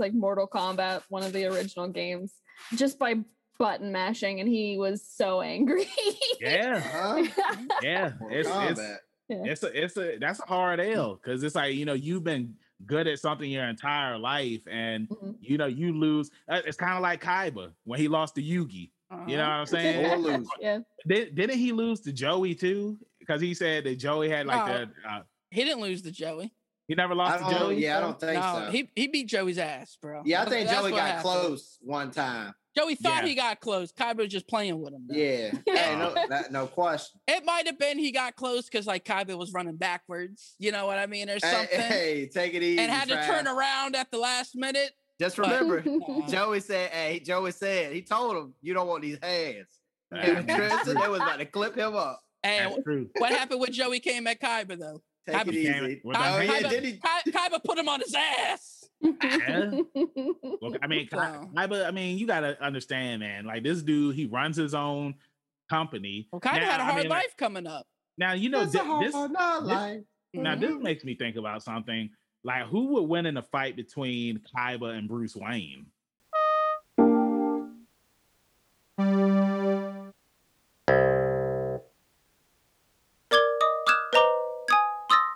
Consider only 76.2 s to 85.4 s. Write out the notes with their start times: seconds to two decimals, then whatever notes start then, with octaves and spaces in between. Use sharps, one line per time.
76.34 D#5
76.98 A#3 D4 G4
78.98 G3 D5
80.88 C2
83.31 A#4 D5 D6 G#6 G7
83.61 D#5 D6 D#6
83.87 D6 D#6 F6 F#6 G#6 E7
84.13 B4 C5 D#5 A#5 D6 G7
84.68 G#5 D#6 G#6
85.10 C6 D#6 E6 A6 A#6